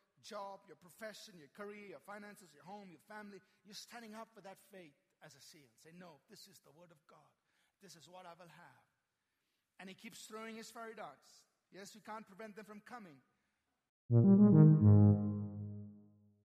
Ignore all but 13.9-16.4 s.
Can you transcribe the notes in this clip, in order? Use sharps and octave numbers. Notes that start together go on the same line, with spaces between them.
A#2
G3
G#3
D#3
G#2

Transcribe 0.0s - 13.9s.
job, your profession, your career, your finances, your home, your family. You're standing up for that faith as a seal. Say, No, this is the word of God. This is what I will have. And he keeps throwing his fiery darts. Yes, you can't prevent them from coming.